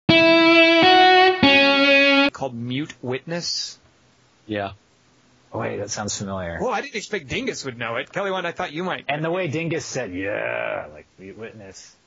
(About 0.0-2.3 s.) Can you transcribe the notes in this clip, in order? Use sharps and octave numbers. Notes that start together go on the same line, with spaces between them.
E4
F#4
C#4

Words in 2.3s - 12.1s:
called Mute Witness? Yeah. Oh, wait, that sounds familiar. Well, I didn't expect Dingus would know it. Kelly Wand, I thought you might. And the way Dingus said, "Yeah," like mute witness.